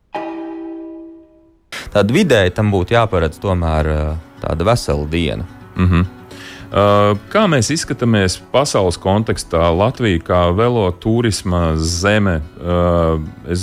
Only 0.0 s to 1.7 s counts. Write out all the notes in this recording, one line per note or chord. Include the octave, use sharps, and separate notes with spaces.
E4 G4 D#5 G#5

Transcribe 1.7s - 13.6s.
tāda vidēji tam būtu jāparedz tomēr eh, tāda vesela diena. Mm -hmm. Uh, kā mēs izskatāmies pasaules kontekstā, Latvija kā velo turisma zeme? Uh, es